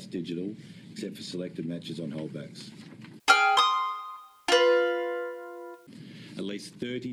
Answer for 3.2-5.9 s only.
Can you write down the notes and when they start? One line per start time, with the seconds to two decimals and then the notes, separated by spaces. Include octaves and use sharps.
3.28 G#4 G5 F6
3.57 C6 D#6
4.48 F4 B4